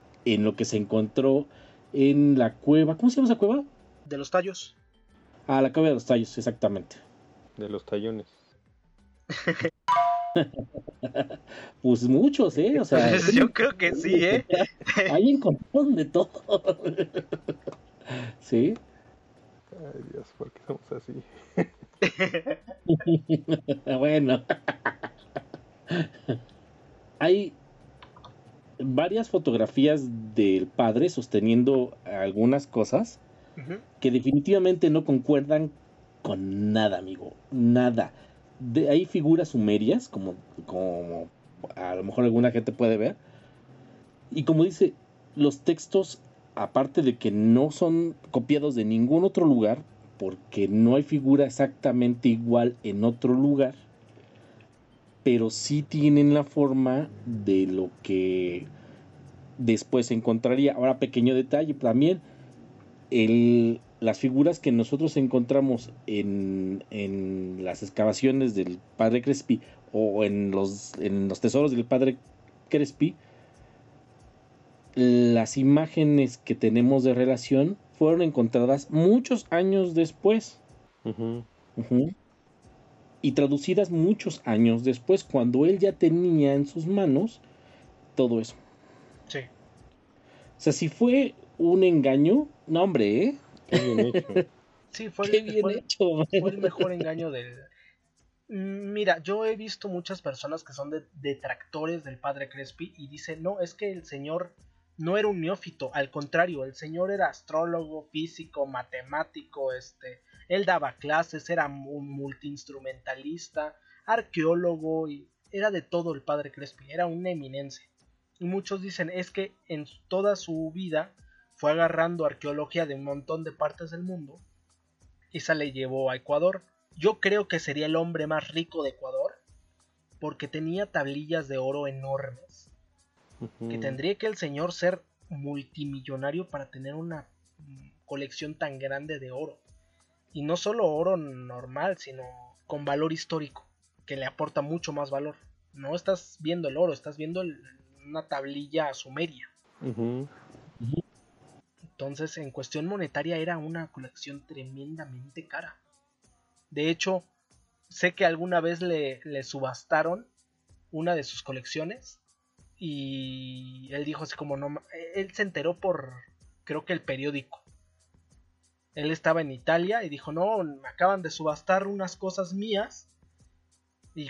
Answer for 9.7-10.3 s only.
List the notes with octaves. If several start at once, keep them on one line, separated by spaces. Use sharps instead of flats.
F5 B5 D6